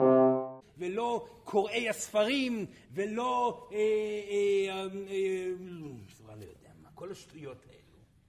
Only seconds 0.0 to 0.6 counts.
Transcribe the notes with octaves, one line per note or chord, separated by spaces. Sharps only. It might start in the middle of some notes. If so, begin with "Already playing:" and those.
Already playing: C3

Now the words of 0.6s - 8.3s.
ולא קוראי הספרים ולא, אה, אה, אה, לא יודע מה, כל השטויות האלו.